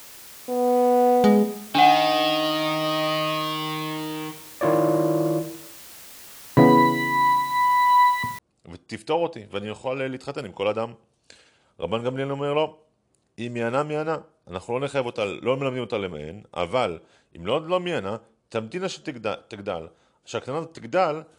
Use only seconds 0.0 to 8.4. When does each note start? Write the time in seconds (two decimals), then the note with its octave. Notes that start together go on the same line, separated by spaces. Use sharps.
0.49 B3
1.24 G#3
1.75 D#3 D4 D#5 F#5
4.61 D#3 E4 F4 C#5 D5
6.57 C#3 E3 B3 B5